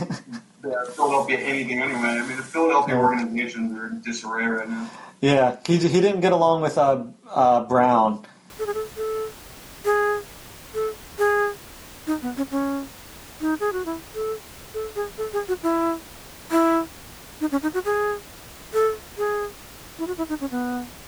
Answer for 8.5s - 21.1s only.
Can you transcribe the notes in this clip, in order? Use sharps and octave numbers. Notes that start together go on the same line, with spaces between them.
A4
G#4
A4
A4
G#4
A4
G#4
D#4
B3
C#4
C#4
D#4
G#4
F#4
E4
A4
A4
G#4
A4
G#4
F#4
E4
E4
D#4
C#4
D#4
F#4
G#4
A4
G#4
E4
F#4
E4
D#4
C#4
B3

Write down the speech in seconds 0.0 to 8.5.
have Philadelphia anything anyway. I mean, the Philadelphia organizations are in disarray right now. Yeah he he didn't get along with uh, uh, Brown.